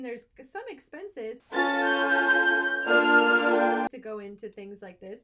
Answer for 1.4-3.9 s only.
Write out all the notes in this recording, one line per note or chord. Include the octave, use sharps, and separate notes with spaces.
C#4 F4 A4 A6
G6
A#3 D4 F4 A4 F6
G5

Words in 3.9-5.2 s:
to go into things like this